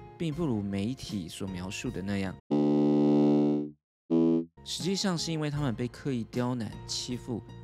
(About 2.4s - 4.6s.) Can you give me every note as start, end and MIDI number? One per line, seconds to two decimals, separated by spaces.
2.51 3.66 38
4.10 4.38 40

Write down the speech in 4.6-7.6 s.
实际上是因为他们被刻意刁难、欺负。